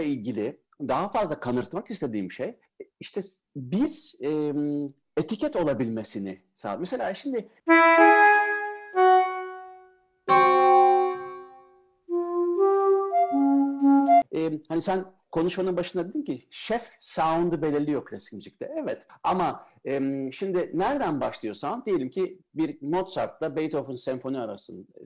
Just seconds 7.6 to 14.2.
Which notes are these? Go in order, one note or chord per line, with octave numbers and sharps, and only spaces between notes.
E4
G#4
F#4
C4 F#4 C6 C#6
F4
G4
F5
C#4
C#4
F5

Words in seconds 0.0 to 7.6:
ilgili daha fazla kanırtmak istediğim şey işte bir e, etiket olabilmesini sağlıyor. Mesela şimdi